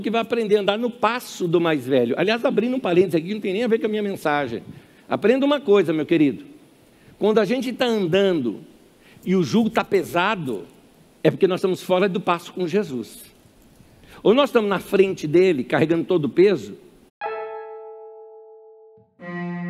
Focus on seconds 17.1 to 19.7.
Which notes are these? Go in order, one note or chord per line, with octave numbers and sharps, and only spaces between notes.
A4 E5 G#5
F3